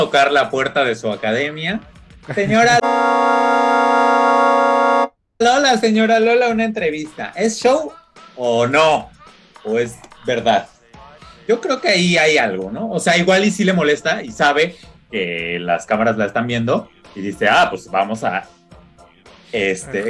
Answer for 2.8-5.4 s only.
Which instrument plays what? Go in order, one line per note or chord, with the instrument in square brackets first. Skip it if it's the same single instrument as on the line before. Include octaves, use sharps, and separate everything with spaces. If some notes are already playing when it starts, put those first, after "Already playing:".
[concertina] B3 C#4 A#4 C#5 F5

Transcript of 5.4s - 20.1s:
Lola, señora Lola, una entrevista. ¿Es show o no? ¿O es verdad? Yo creo que ahí hay algo, ¿no? O sea, igual y si le molesta y sabe que las cámaras la están viendo y dice, ah, pues vamos a este,